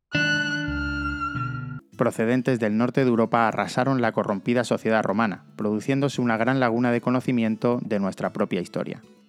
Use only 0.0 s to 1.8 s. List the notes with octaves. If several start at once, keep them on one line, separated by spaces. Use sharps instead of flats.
D#3 F#3 G#3 D4 F#6
C#2 F6
B2 D3